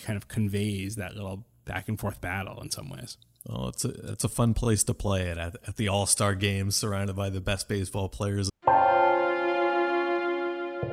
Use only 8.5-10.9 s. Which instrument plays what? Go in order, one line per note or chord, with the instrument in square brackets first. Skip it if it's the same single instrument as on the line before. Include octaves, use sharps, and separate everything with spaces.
[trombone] C#4 [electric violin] F4 [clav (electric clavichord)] C5 G5 A5